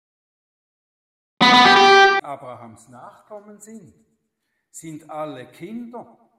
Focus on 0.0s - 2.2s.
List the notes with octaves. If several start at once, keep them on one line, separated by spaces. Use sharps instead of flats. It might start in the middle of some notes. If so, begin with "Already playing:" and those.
B3
B3
G4
G4